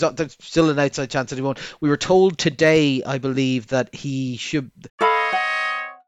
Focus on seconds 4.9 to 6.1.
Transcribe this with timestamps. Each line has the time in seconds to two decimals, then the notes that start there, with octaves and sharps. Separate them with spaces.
5.01 C4 A4 C#5 D#5 F5 B5
5.32 F#5